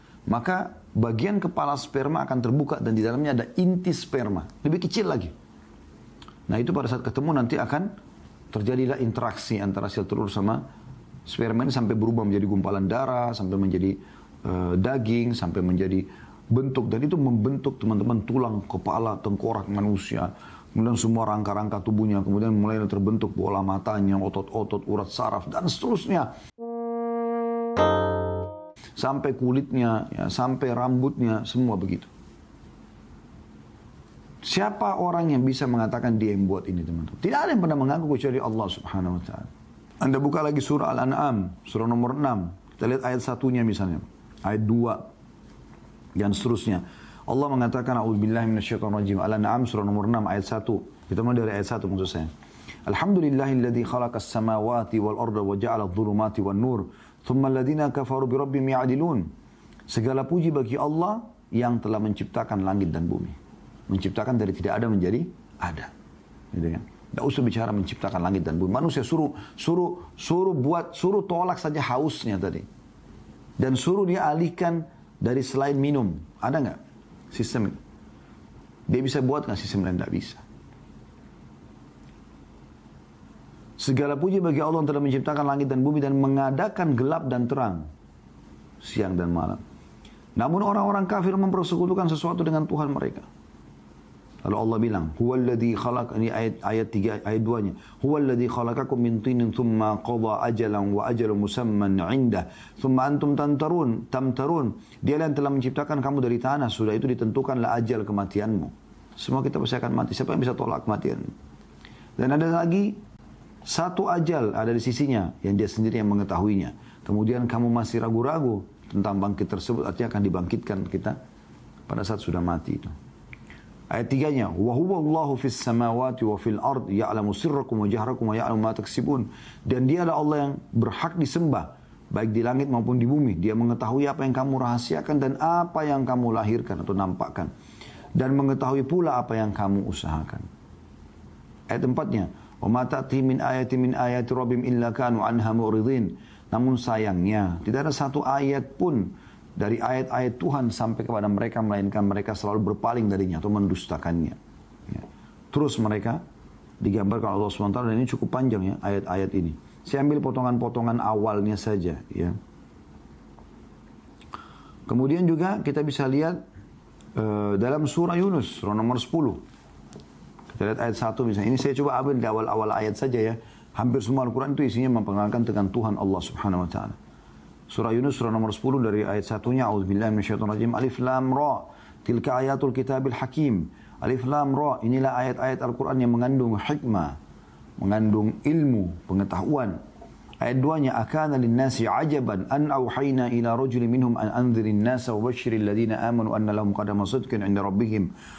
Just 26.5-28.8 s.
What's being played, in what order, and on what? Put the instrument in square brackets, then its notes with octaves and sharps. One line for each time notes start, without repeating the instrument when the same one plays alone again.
[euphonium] A#3
[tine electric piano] F#2 G4 A4 [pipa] F3 D#4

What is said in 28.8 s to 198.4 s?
Sampai kulitnya, ya, sampai rambutnya, semua begitu. Siapa orang yang bisa mengatakan dia yang buat ini teman-teman? Tidak ada yang pernah mengaku kecuali Allah subhanahu wa ta'ala. Anda buka lagi surah Al-An'am, surah nomor 6. Kita lihat ayat satunya misalnya. Ayat 2. Dan seterusnya. Allah mengatakan, A'udzubillahi minasyaitonirrajim. Al-An'am surah nomor 6 ayat 1. Kita mulai dari ayat 1 maksud saya. Alhamdulillahilladzi khalaqas samawati wal arda wa ja'ala adh-dhulumati wan nur thumma alladhina kafaru bi rabbihim ya'dilun. Segala puji bagi Allah yang telah menciptakan langit dan bumi. Menciptakan dari tidak ada menjadi ada. Gitu kan? Tidak usah bicara menciptakan langit dan bumi. Manusia suruh suruh suruh buat suruh tolak saja hausnya tadi. Dan suruh dia alihkan dari selain minum. Ada nggak sistem? Dia bisa buat nggak sistem lain? Tidak bisa. Segala puji bagi Allah yang telah menciptakan langit dan bumi dan mengadakan gelap dan terang. Siang dan malam. Namun orang-orang kafir mempersekutukan sesuatu dengan Tuhan mereka. Lalu Allah bilang, "Huwallazi khalaq" ini ayat ayat 3 ayat 2-nya. "Huwallazi khalaqakum min tinin thumma qada ajalan wa ajalun musamman 'indah, thumma antum tantarun, tamtarun." Dia yang telah menciptakan kamu dari tanah, sudah itu ditentukanlah ajal kematianmu. Semua kita pasti akan mati. Siapa yang bisa tolak kematian? Dan ada lagi satu ajal ada di sisinya yang dia sendiri yang mengetahuinya. Kemudian kamu masih ragu-ragu tentang bangkit tersebut artinya akan dibangkitkan kita pada saat sudah mati itu. Ayat tiganya, wa huwa Allahu fis samawati wa fil ard ya'lamu sirrakum wa jahrakum wa ya'lamu ma taksibun. Dan Dia adalah Allah yang berhak disembah baik di langit maupun di bumi. Dia mengetahui apa yang kamu rahasiakan dan apa yang kamu lahirkan atau nampakkan dan mengetahui pula apa yang kamu usahakan. Ayat empatnya, wa ma ta'ti min ayati min ayati rabbim illa kanu anha mu'ridin. Namun sayangnya, tidak ada satu ayat pun dari ayat-ayat Tuhan sampai kepada mereka, melainkan mereka selalu berpaling darinya atau mendustakannya. Ya. Terus mereka digambarkan Allah SWT dan ini cukup panjang ya ayat-ayat ini. Saya ambil potongan-potongan awalnya saja ya. Kemudian juga kita bisa lihat uh, dalam surah Yunus, surah nomor 10. Kita lihat ayat 1 misalnya. Ini saya coba ambil di awal-awal ayat saja ya. Hampir semua Al-Quran itu isinya memperkenalkan tentang Tuhan Allah subhanahu wa ta'ala. Surah Yunus surah nomor 10 dari ayat satunya. A'udzubillahi minasyaitonirrajim. Alif lam ra. Tilka ayatul kitabil hakim. Alif lam ra. Inilah ayat-ayat Al-Quran yang mengandung hikmah. Mengandung ilmu, pengetahuan. Ayat 2-nya akana linnasi ajaban an auhayna ila rajulin minhum an anzirin nasa wa basyiril ladina amanu anna lahum qadama sidqin inda rabbihim